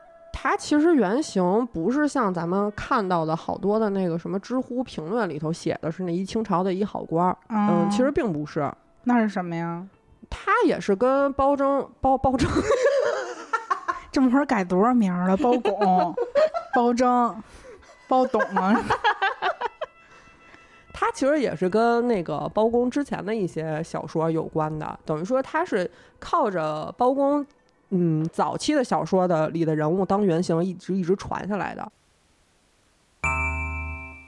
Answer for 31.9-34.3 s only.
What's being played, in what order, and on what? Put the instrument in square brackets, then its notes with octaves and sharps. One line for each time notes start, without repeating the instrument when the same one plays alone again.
[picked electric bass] D#2 [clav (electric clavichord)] C3 [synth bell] D7 E7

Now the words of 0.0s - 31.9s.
他其实原型不是像咱们看到的好多的那个什么知乎评论里头写的是那一清朝的一好官儿，嗯，其实并不是，那是什么呀？他也是跟包拯、包包拯，这么会儿改多少名儿了？包 公、包拯、包董啊？他其实也是跟那个包公之前的一些小说有关的，等于说他是靠着包公。嗯，早期的小说的里的人物当原型，一直一直传下来的。